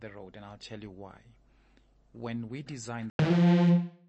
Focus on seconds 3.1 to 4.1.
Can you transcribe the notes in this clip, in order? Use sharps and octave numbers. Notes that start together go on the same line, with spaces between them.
D#3
E3
F3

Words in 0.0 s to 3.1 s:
the road, and I'll tell you why. When we design